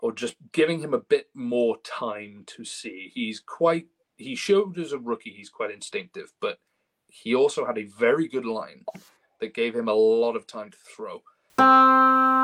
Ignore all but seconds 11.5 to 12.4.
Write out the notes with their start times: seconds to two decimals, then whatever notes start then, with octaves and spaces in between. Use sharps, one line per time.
11.58 C4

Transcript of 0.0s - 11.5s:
Or just giving him a bit more time to see. He's quite, he showed as a rookie, he's quite instinctive, but he also had a very good line that gave him a lot of time to throw,